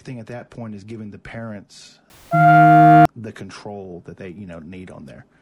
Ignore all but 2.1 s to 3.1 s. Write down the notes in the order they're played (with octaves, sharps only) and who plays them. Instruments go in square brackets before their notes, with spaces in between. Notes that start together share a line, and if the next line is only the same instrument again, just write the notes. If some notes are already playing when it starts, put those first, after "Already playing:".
[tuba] D#3 [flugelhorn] F5